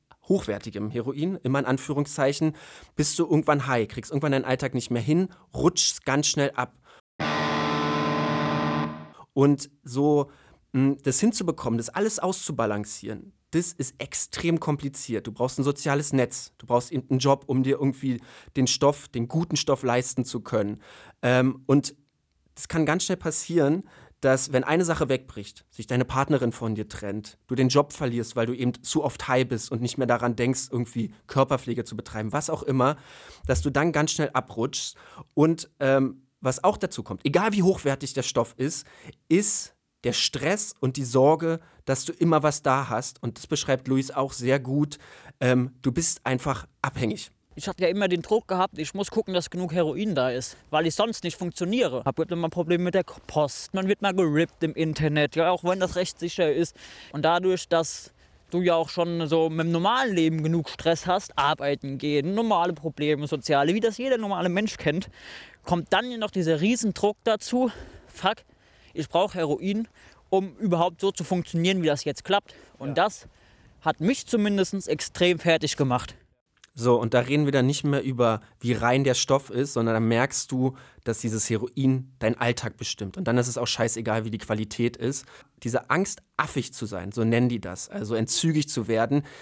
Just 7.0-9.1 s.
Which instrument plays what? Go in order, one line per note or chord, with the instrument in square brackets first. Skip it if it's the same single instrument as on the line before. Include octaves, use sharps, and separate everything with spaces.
[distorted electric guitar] D#2 D3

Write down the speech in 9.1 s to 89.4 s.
Und so mh, das hinzubekommen, das alles auszubalancieren, das ist extrem kompliziert. Du brauchst ein soziales Netz, du brauchst eben einen Job, um dir irgendwie den Stoff, den guten Stoff leisten zu können. Ähm, und das kann ganz schnell passieren, dass wenn eine Sache wegbricht, sich deine Partnerin von dir trennt, du den Job verlierst, weil du eben zu oft high bist und nicht mehr daran denkst, irgendwie Körperpflege zu betreiben, was auch immer, dass du dann ganz schnell abrutschst. Und ähm, was auch dazu kommt, egal wie hochwertig der Stoff ist, ist der Stress und die Sorge, dass du immer was da hast. Und das beschreibt Luis auch sehr gut. Ähm, du bist einfach abhängig. Ich hatte ja immer den Druck gehabt, ich muss gucken, dass genug Heroin da ist, weil ich sonst nicht funktioniere. Hab immer Probleme mit der Post, man wird mal gerippt im Internet, ja, auch wenn das rechtssicher ist. Und dadurch, dass du ja auch schon so mit dem normalen Leben genug Stress hast, arbeiten gehen, normale Probleme, soziale, wie das jeder normale Mensch kennt, kommt dann noch dieser Riesendruck dazu, fuck, ich brauche Heroin, um überhaupt so zu funktionieren, wie das jetzt klappt. Und ja. das hat mich zumindest extrem fertig gemacht. So, und da reden wir dann nicht mehr über, wie rein der Stoff ist, sondern da merkst du, dass dieses Heroin deinen Alltag bestimmt. Und dann ist es auch scheißegal, wie die Qualität ist. Diese Angst, affig zu sein, so nennen die das, also entzügig zu werden,